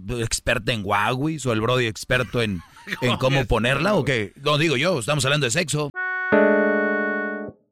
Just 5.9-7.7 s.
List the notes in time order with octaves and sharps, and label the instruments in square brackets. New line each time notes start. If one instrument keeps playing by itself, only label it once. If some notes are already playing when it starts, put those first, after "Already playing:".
[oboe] F#4
[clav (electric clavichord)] G#3 A3 D4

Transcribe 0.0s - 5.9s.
experta en Huawei? ¿O el Brody experto en, en cómo ponerla? ¿O qué? No, digo yo, estamos hablando de sexo.